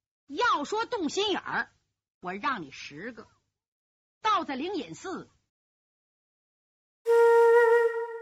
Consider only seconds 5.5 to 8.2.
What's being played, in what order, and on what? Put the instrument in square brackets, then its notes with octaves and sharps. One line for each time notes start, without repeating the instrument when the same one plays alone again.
[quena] A#4